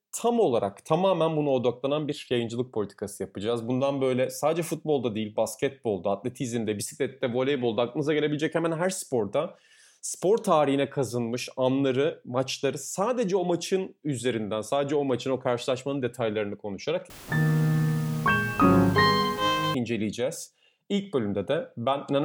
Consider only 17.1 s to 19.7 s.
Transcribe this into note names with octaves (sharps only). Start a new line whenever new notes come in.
B2 D#3 A#3 A6
A#2 G#3 C#6 G6 E7
G#1 C#3 F3 F#3 C#4 D#6
G3 B3 G#4 C6 A#6
G#2 D#3 C5